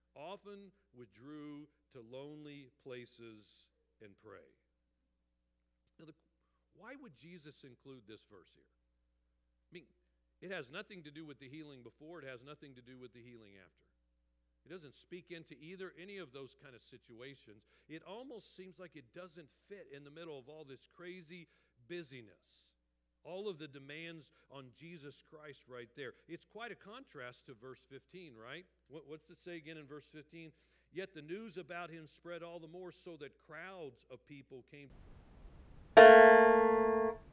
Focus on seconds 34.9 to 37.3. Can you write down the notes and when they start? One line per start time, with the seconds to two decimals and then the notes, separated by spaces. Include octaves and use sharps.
35.97 A3 A#3